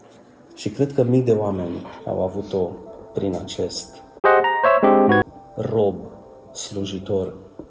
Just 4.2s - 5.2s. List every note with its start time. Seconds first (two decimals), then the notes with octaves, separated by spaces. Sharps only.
4.24 G4 G#4 C5 D#5 F#5
4.44 A#5
4.64 C5 C#5 E5 E6
4.83 G#3 C4 D4 G4
5.08 G#2 F#4 B4 G#6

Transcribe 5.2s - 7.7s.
rob slujitor